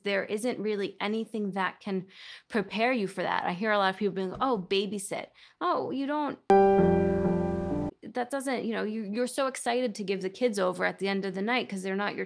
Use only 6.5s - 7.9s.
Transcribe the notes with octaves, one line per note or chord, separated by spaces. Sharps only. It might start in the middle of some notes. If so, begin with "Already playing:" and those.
Already playing: G3 G4 G5
F2
F2
D3